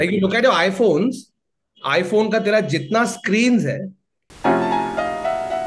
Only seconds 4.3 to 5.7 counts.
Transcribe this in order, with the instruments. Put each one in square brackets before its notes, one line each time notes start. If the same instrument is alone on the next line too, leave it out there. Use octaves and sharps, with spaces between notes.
[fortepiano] C3 F3 A3 C#4 F#4 [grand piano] G#5 A#5
[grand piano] A5
G#5 A#5
D#5 F5
E5 F#5
E5 F#5